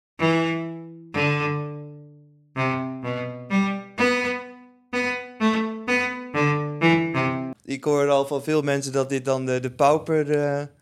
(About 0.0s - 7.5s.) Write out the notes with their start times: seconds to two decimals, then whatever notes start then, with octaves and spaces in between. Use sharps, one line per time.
0.19 E3
1.14 D3
2.56 C3
3.03 B2
3.50 G3
3.98 B3
4.93 B3
5.40 A3
5.87 B3
6.34 D3
6.81 E3
7.14 C3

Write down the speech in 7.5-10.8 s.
Ik hoor al van veel mensen dat dit dan de, de pauper eh,